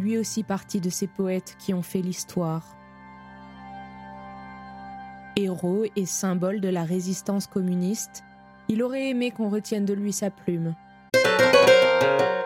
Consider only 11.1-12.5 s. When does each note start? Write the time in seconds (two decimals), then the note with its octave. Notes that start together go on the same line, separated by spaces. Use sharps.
11.14 C5
11.24 F#3 A4 B4
11.39 F2 A#4 C5
11.53 B4 C#5
11.62 F#3 A#4 C5
11.82 F2
12.01 C#3
12.19 F#3